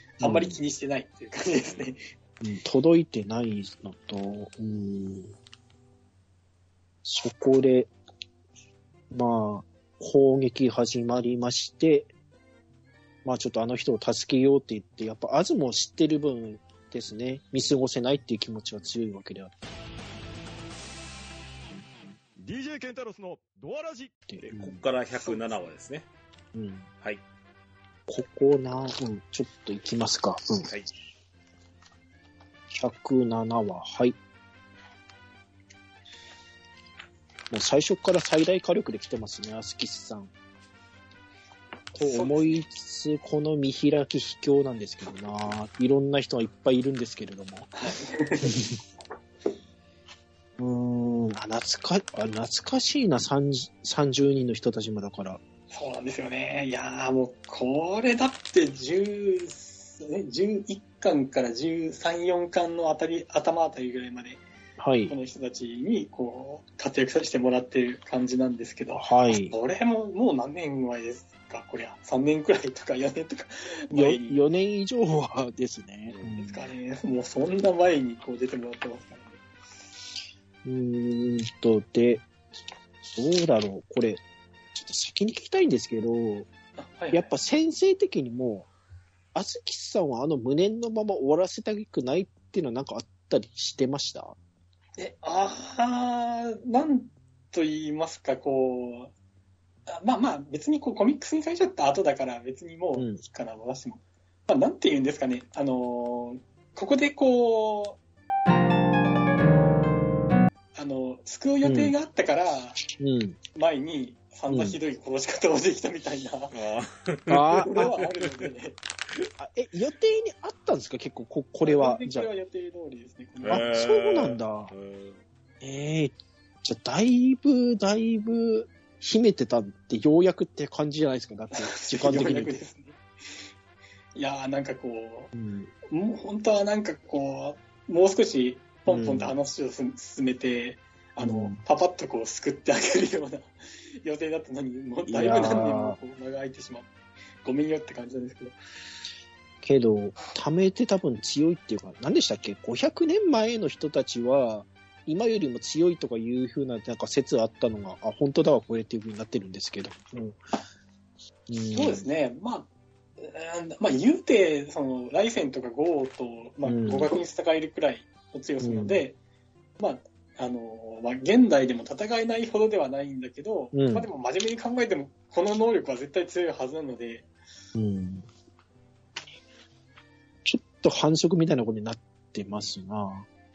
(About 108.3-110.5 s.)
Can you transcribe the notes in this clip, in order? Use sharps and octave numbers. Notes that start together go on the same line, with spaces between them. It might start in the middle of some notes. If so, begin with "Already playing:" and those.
Already playing: G5
C2 C3 F3 A#3 D4 A#5
A5
G#5
D5
D5
C#5
D2 C3 D#3 G3 C#5
C5
B2 F#3 B3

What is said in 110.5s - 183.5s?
あの、救う予定があったから、うん。前に散々ひどい殺し方をできたみたいな、ああこれはあるのでね。あ、え、予定にあったんですか？結構、こ、これは。じゃは予定通りですね。こへのあ、そうなんだあ。。うんええじゃあ、だいぶ、だいぶ、秘めてたって、ようやくって感じじゃないですか？だって、時間的ようやにくですね。いやーなんかこうん。う、もう本当はなんかこう、もう少しポンポンと話をす進めて、あの、うんパパッとこう救ってあげるような予定だったのに、もうだいぶ何年もこう間が空いてしまって、ごめんよって感じなんですけど。けど、貯めて多分強いっていうか、何でしたっけ ?500 年前の人たちは、今よりも強いとかいう風な、なんか説あったのが、あ、本当だわ、これっていう風になってるんですけど。うん。うんそうですね。まあ、うんまあ言うて、その、ライセンとかゴーと、まあ、うん互角に戦えるくらいの強さなので、まあ、あの、まあ、現代でも戦えないほどではないんだけど、うんまあでも真面目に考えても、この能力は絶対強いはずなので、うん。ちょっと反則みたいなことになってますな。